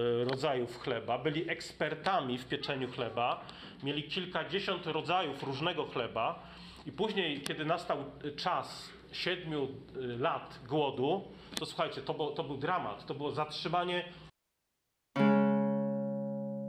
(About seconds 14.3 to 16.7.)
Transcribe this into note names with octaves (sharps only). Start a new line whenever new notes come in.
C#3 G#3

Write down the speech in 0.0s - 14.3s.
e, rodzajów chleba, byli ekspertami w pieczeniu chleba, mieli kilkadziesiąt rodzajów różnego chleba i później, kiedy nastał czas siedmiu e, lat głodu, to słuchajcie, to, to był dramat, to było zatrzymanie